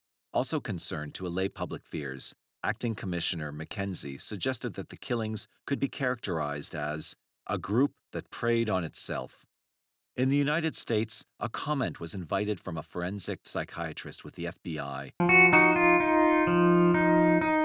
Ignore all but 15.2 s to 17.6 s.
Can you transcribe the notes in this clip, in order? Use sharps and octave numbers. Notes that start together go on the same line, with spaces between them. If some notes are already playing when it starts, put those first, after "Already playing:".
Already playing: F3
F#4
D#4 F#4
F4
D#4
F3
D#4
D#4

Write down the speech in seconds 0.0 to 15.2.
Also concerned to allay public fears, Acting Commissioner McKenzie suggested that the killings could be characterized as a group that preyed on itself. In the United States, a comment was invited from a forensic psychiatrist with the FBI